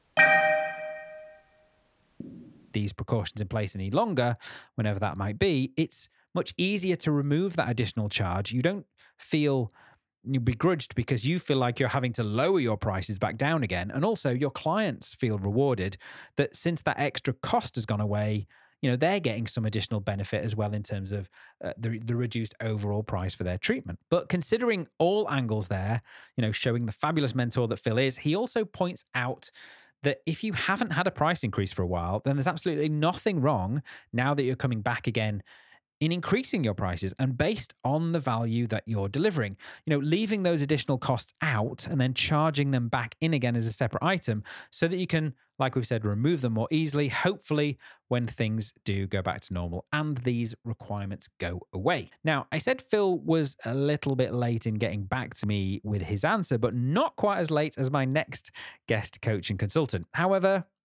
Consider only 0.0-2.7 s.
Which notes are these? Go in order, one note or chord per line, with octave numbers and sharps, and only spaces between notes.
D#5 G5